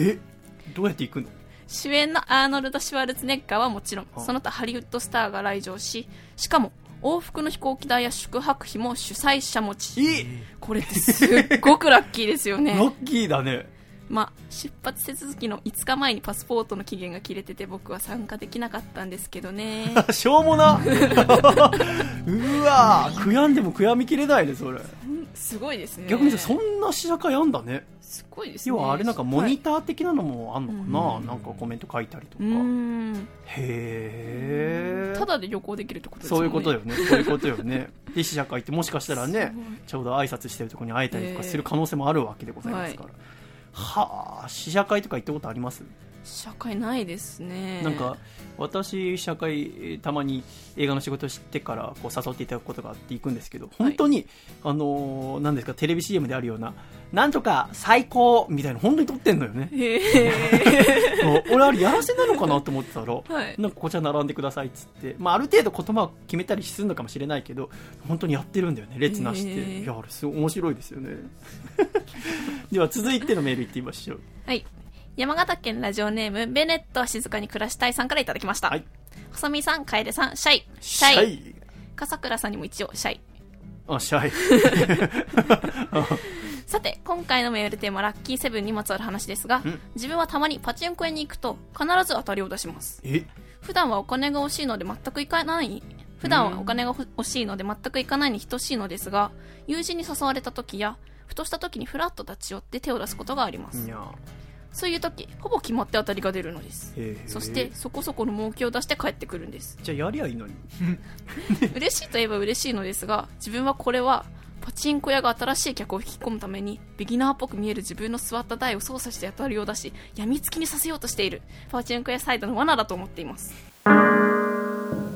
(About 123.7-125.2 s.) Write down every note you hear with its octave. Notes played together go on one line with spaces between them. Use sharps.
G#3 A#3 D4